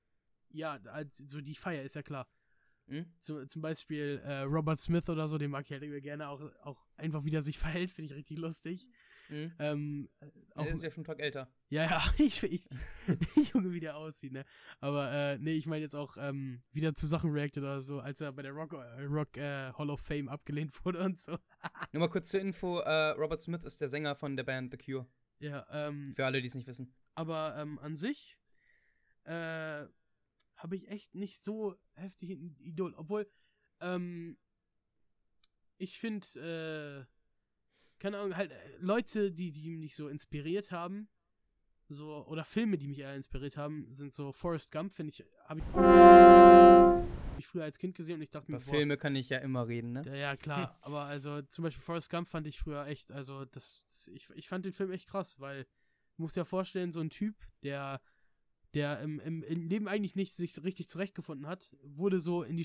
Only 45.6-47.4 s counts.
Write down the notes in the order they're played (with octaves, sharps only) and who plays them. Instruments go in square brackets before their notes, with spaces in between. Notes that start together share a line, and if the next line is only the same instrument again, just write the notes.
[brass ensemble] F#3 G3 C4 F4